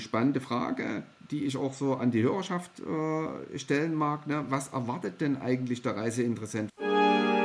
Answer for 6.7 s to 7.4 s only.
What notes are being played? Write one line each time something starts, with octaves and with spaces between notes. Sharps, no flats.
G3 A#3 D4 G#4 G#5